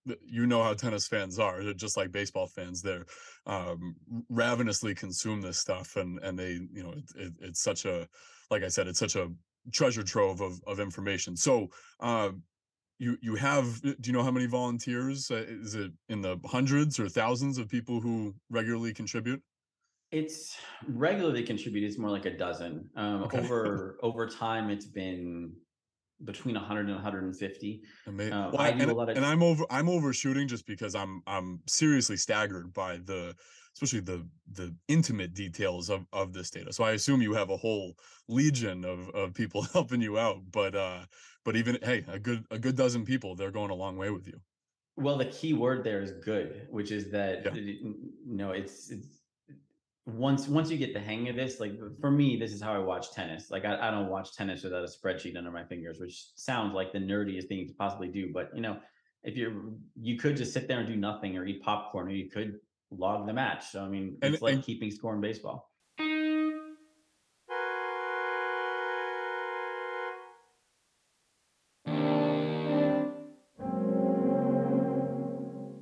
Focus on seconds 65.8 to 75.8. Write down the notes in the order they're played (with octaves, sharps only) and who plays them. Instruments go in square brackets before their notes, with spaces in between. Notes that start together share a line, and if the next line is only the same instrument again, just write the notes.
[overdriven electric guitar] D#4
[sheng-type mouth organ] F#4 A#4 B4 G#5 C6
[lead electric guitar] D#2 [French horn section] C3 D#3 D4
[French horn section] G3 C4 D4
[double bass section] C#3 F#3 G#3 A#3 C4 C#4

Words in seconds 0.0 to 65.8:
you know how tennis fans are, they're just like baseball fans. They're um, ravenously consume this stuff, and and they, you know, it, it, it's such a, like I said, it's such a treasure trove of of information. So, uh, you you have, do you know how many volunteers? Uh, is it in the hundreds or thousands of people who regularly contribute? It's regularly contributed. It's more like a dozen. Um, Okay. Over over time, it's been between 100 and 150. Ama- Um, well, I do and, a lot of- and I'm over I'm overshooting just because I'm I'm seriously staggered by the especially the the intimate details of of this data. So I assume you have a whole legion of of people helping you out, but uh but even hey, a good a good dozen people, they're going a long way with you. Well, the key word there is good, which is that Yeah. you know it's it's once once you get the hang of this, like for me, this is how I watch tennis. Like I, I don't watch tennis without a spreadsheet under my fingers, which sounds like the nerdiest thing to possibly do. But you know, if you're you could just sit there and do nothing or eat popcorn, or you could log the match. So I mean, And- it's like and- keeping score in baseball.